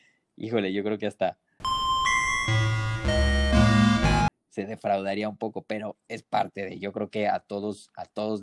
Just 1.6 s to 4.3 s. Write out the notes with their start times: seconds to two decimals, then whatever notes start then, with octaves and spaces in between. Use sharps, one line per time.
1.65 C6
2.05 C#6 B6 C7
2.48 A2
3.05 C#2 D#5
3.53 A2 G#3 A#3
4.03 G#1 D#3 G#5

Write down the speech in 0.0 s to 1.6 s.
híjole, yo creo que hasta